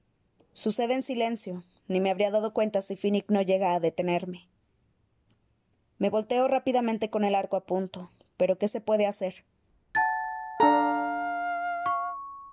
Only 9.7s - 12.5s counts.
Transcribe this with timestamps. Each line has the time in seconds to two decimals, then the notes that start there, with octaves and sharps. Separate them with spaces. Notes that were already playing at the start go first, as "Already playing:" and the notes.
9.95 F#5 A5 A6
10.60 D4 A4 F5 A#5
11.86 C#6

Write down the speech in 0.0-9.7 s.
Sucede en silencio, ni me habría dado cuenta si Finnick no llega a detenerme. Me volteo rápidamente con el arco a punto, pero ¿qué se puede hacer?